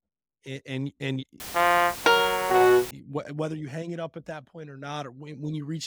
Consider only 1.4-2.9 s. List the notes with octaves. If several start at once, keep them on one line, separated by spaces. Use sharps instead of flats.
F3
F#3 A#4
B2 F#4